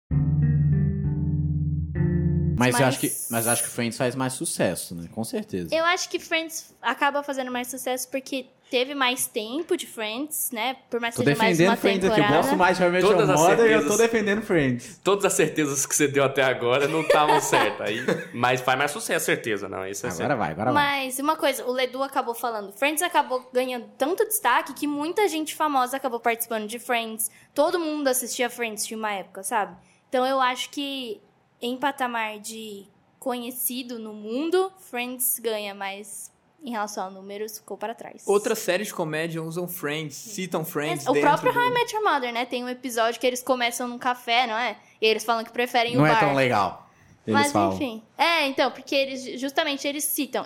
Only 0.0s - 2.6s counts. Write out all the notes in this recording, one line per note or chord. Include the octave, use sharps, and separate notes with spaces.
E2 D3 C4
A#3
G3
E2 D3
E2 D3 F3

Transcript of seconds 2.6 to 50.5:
Mas, mas... eu acho que, mas acho que Friends faz mais sucesso, né? Com certeza. Eu acho que Friends acaba fazendo mais sucesso porque teve mais tempo de Friends, né? Por mais que Tô seja mais defendendo uma Friends aqui. Eu temporada. gosto mais de How Todas as Mother e eu certezas. tô defendendo Friends. Todas as certezas que você deu até agora não estavam certas. Aí, mas faz mais sucesso, certeza, não. Isso é Agora certo. vai, agora vai. Mas uma coisa, o Ledu acabou falando, Friends acabou ganhando tanto destaque que muita gente famosa acabou participando de Friends. Todo mundo assistia Friends de uma época, sabe? Então eu acho que em patamar de conhecido no mundo, Friends ganha, mas em relação a números ficou para trás. Outras séries de comédia usam Friends, citam Friends o dentro próprio do... How I Met Your Mother, né? Tem um episódio que eles começam num café, não é? E eles falam que preferem Não o é bar. tão legal. Mas enfim. É, então, porque eles justamente eles citam.